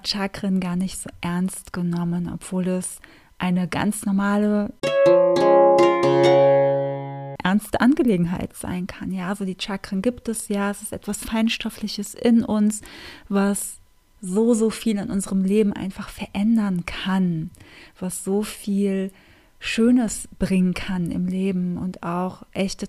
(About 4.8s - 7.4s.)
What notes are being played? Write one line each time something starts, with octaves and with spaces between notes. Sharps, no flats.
C#5 E5
F3
G#3 C#4
F4 A#4
C#3
A#4 F#5 C#6